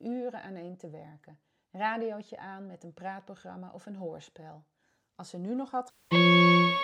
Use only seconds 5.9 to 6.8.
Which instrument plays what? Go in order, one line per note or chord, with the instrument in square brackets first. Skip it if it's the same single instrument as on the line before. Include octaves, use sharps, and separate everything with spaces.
[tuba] F3 [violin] C#5 C#6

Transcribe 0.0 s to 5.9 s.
uren aan een te werken. Radiootje aan met een praatprogramma of een hoorspel. Als ze nu nog had